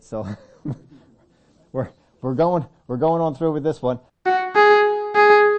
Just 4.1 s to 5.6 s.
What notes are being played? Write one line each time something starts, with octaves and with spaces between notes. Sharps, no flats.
F#4
G#4
G#4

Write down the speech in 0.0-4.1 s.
So we're, we're going, we're going on through with this one.